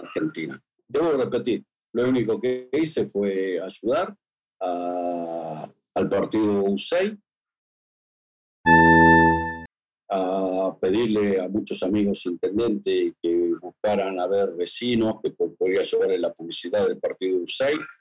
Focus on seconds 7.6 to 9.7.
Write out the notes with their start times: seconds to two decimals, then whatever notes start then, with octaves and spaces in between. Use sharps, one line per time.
8.67 E2 A5